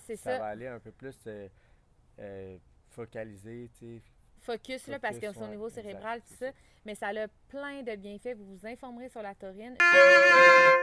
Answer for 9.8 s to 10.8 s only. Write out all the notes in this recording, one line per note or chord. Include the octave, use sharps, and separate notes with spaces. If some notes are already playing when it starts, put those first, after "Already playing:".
Already playing: F4
C#5
C5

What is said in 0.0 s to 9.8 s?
C'est ça. ça. va aller un peu plus euh, euh, focaliser, tu sais. Focus, là, parce que Focus, c'est au ouais, niveau exact, cérébral, tout ça. Mais ça a plein de bienfaits. Vous vous informerez sur la taurine.